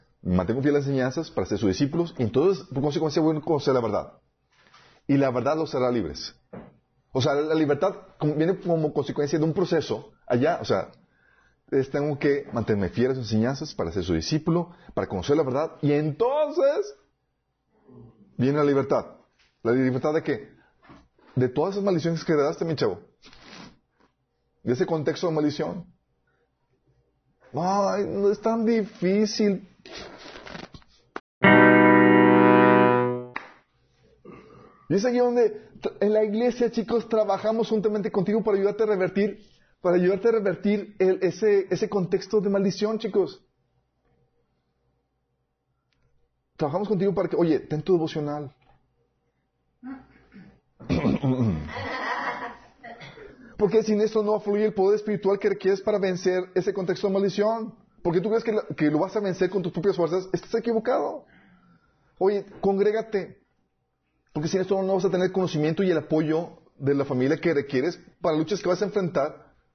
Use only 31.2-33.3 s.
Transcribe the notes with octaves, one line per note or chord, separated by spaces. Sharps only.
B2 G3 D#4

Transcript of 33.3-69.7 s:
Y es aquí donde en la iglesia, chicos, trabajamos juntamente contigo para ayudarte a revertir, para ayudarte a revertir ese, ese contexto de maldición, chicos. Trabajamos contigo para que, oye, ten tu devocional. Porque sin eso no fluye el poder espiritual que requieres para vencer ese contexto de maldición. Porque tú crees que, lo vas a vencer con tus propias fuerzas, estás equivocado. Oye, congrégate. Porque sin esto no vas a tener conocimiento y el apoyo de la familia que requieres para luchas que vas a enfrentar